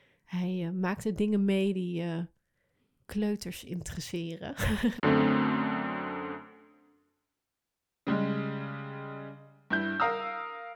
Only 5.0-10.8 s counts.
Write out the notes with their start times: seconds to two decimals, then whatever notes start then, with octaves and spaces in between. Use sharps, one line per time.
5.03 F#2 D3 A3 C4
8.07 C#3 G3 G#3
9.70 G2 E4 G6
10.00 A#4 F5 A#5 D#6 E6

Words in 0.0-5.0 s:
hij eh, maakte dingen mee die kleuters interesseren.